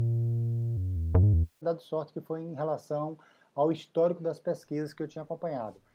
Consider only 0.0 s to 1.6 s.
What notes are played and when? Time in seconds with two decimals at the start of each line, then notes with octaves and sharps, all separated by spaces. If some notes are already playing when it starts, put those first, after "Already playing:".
Already playing: A#2
0.77 F#2
0.96 E2
1.15 F#2
1.23 G#2
1.33 E2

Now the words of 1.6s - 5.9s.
dado sorte, que foi em relação ao histórico das pesquisas que eu tinha acompanhado.